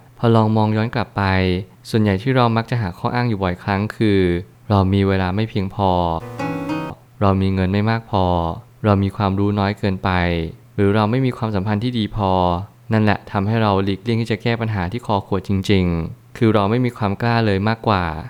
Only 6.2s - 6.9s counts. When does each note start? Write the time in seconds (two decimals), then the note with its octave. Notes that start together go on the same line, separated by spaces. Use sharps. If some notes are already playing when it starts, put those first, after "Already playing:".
Already playing: A#2 B3
6.38 G2 E3 C#4
6.69 C#3 E3 D#4